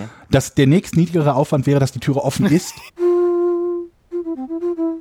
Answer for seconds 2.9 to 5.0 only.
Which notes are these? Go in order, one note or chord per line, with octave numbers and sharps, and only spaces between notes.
F4
F4
E4
C4
E4
F4
E4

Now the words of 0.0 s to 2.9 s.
Dass der nächst niedrigere Aufwand wäre, dass die Türe offen ist